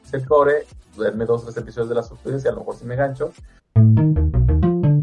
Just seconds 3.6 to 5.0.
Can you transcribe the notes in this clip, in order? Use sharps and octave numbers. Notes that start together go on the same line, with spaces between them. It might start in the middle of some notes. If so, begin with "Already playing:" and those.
A2
D#3
D#2
B1
D#2
F3
D3